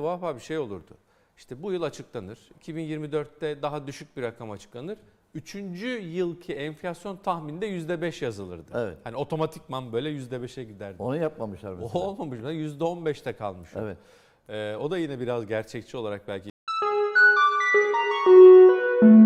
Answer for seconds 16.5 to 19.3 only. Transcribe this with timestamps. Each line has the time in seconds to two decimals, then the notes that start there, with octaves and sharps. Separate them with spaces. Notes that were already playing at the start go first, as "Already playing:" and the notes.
16.68 E6
16.82 G#4
17.15 F#6
17.36 D6
17.60 B6
17.74 G#4
17.94 A#5
18.11 C#6
18.26 F#4
18.69 B4
19.02 A3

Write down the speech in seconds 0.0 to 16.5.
Vahap abi şey olurdu. İşte bu yıl açıklanır. 2024'te daha düşük bir rakam açıklanır. Üçüncü yılki enflasyon tahmininde %5 yazılırdı. Evet. Hani otomatikman böyle %5'e giderdi. Onu yapmamışlar O mesela. olmamış. %15'te kalmış. o. Evet. Ee, o da yine biraz gerçekçi olarak belki